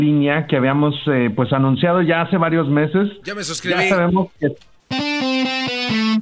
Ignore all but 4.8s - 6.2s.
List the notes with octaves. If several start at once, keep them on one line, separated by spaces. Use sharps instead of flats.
C4
D4
C4
C4
B3
A3